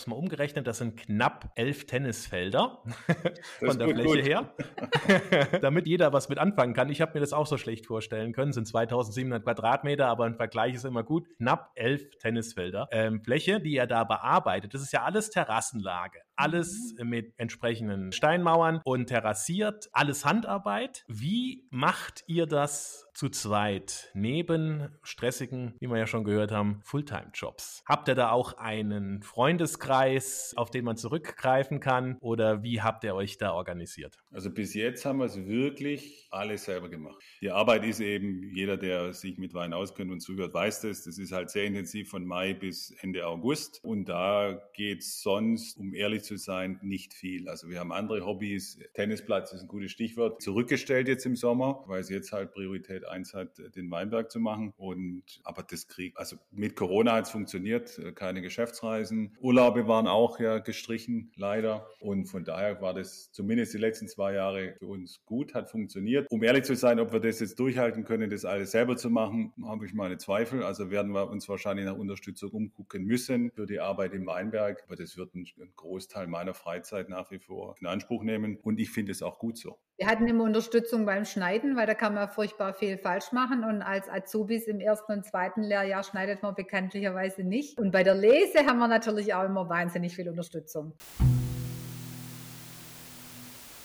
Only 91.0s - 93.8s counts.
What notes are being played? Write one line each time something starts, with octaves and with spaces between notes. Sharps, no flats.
B2 E3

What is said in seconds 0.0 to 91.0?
es mal umgerechnet, das sind knapp elf Tennisfelder von der Fläche gut. her, damit jeder was mit anfangen kann. Ich habe mir das auch so schlecht vorstellen können. Sind 2700 Quadratmeter, aber ein Vergleich ist immer gut. Knapp elf Tennisfelder. Ähm, Fläche, die er da bearbeitet, das ist ja alles Terrassenlage. Alles mit entsprechenden Steinmauern und terrassiert. Alles Handarbeit. Wie macht ihr das zu zweit neben stressigen, wie wir ja schon gehört haben, Fulltime-Jobs? Habt ihr da auch einen Freundeskreis, auf den man zurückgreifen kann? Oder wie habt ihr euch da organisiert? Also bis jetzt haben wir es wirklich alles selber gemacht. Die Arbeit ist eben, jeder, der sich mit Wein auskennt und zuhört, weiß das, das ist halt sehr intensiv von Mai bis Ende August. Und da geht's sonst, um ehrlich zu sein, nicht viel. Also wir haben andere Hobbys. Tennisplatz ist ein gutes Stichwort. Zurückgestellt jetzt im Sommer, weil es jetzt halt Priorität eins hat, den Weinberg zu machen. Und aber das Krieg, also mit Corona hat es funktioniert, keine Geschäftsreisen. Urlaube waren auch ja gestrichen, leider. Und von daher war das zumindest die letzten zwei Jahre für uns gut, hat funktioniert. Um ehrlich zu sein, ob wir das jetzt durchhalten können, das alles selber zu machen, habe ich meine Zweifel. Also werden wir uns wahrscheinlich nach Unterstützung umgucken müssen für die Arbeit im Weinberg. Aber das wird ein Großteil meiner Freizeit nach wie vor in Anspruch nehmen. Und ich finde es auch gut so. Wir hatten immer Unterstützung beim Schneiden, weil da kann man furchtbar viel falsch machen. Und als Azubis im ersten und zweiten Lehrjahr schneidet man bekanntlicherweise nicht. Und bei der Lese haben wir natürlich auch immer wahnsinnig viel Unterstützung.